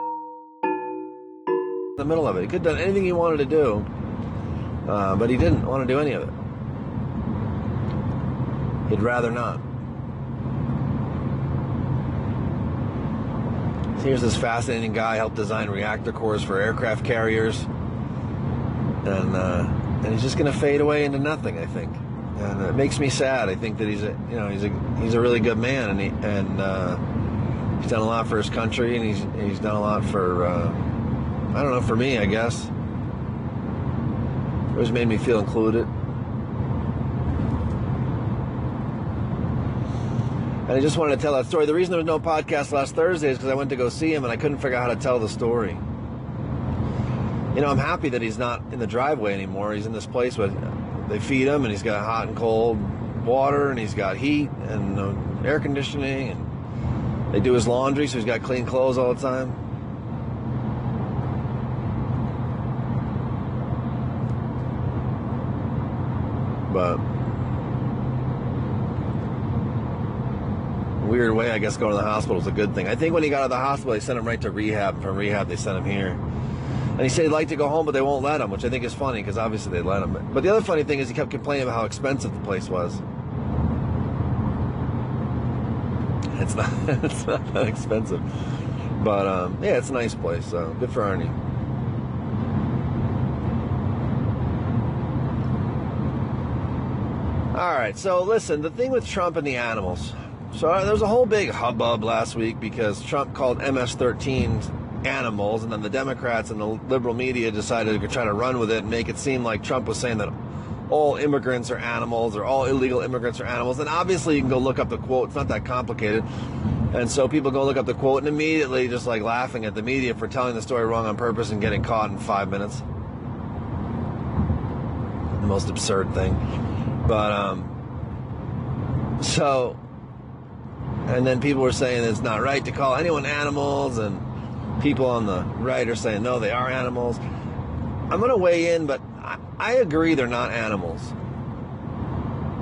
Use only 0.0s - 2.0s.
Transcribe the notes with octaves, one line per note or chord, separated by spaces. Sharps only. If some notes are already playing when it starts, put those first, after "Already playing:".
Already playing: D#4 B4 A#5
D#4 F#4 B4 A5
D#4 F#4 A#4 B5